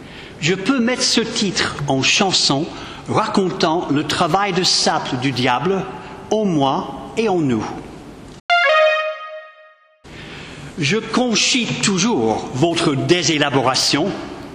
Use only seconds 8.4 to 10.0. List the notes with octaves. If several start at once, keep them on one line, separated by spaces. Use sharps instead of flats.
F5
C#5
D#5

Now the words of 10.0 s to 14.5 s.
Je conchis toujours votre désélaboration,